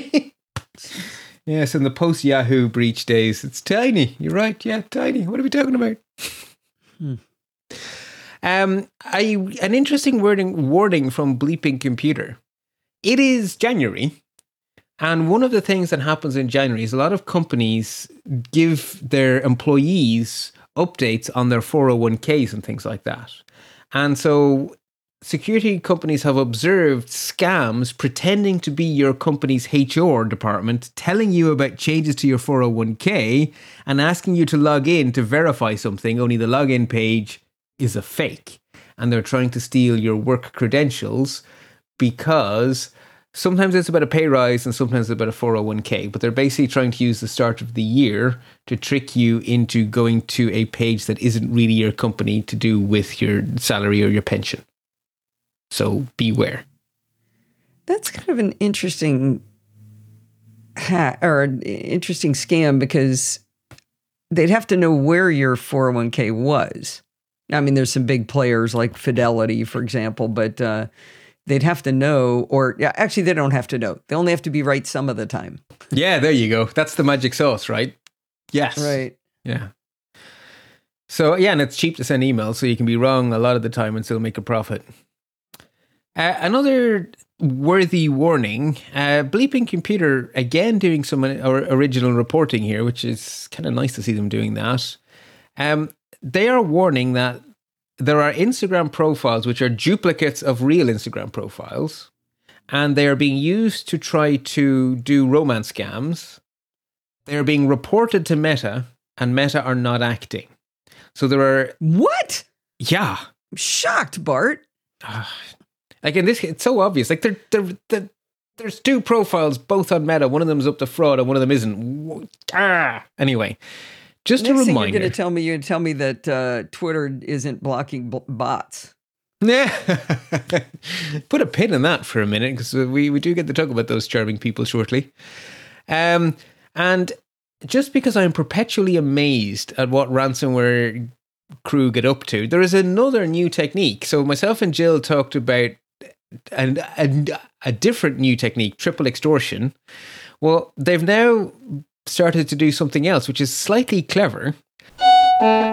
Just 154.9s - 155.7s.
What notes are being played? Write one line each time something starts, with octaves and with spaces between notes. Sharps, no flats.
F#5
A3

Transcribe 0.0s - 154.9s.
yes, in the post Yahoo breach days, it's tiny. You're right. Yeah, tiny. What are we talking about? Hmm. Um, I, an interesting wording warning from Bleeping Computer it is January. And one of the things that happens in January is a lot of companies give their employees updates on their 401ks and things like that. And so security companies have observed scams pretending to be your company's HR department, telling you about changes to your 401k and asking you to log in to verify something, only the login page is a fake. And they're trying to steal your work credentials because sometimes it's about a pay rise and sometimes it's about a 401k, but they're basically trying to use the start of the year to trick you into going to a page that isn't really your company to do with your salary or your pension. So beware. That's kind of an interesting ha- or an interesting scam because they'd have to know where your 401k was. I mean, there's some big players like Fidelity, for example, but uh, they'd have to know, or yeah, actually, they don't have to know. They only have to be right some of the time. Yeah, there you go. That's the magic sauce, right? Yes. Right. Yeah. So, yeah, and it's cheap to send emails, so you can be wrong a lot of the time and still make a profit. Uh, another worthy warning uh, Bleeping Computer, again, doing some original reporting here, which is kind of nice to see them doing that. Um, they are warning that there are Instagram profiles which are duplicates of real Instagram profiles, and they are being used to try to do romance scams. They are being reported to Meta, and Meta are not acting. So there are. What? Yeah. I'm shocked, Bart. like in this, it's so obvious. Like they're, they're, they're, there's two profiles, both on Meta. One of them's up to fraud, and one of them isn't. Ah. Anyway, just Next a thing reminder. you're going to tell me, you're going to tell me that uh, Twitter isn't blocking b- bots. Yeah. Put a pin in that for a minute because we, we do get to talk about those charming people shortly. Um, and just because I'm perpetually amazed at what ransomware crew get up to, there is another new technique. So myself and Jill talked about and a, a different new technique, triple extortion. Well, they've now started to do something else, which is slightly clever.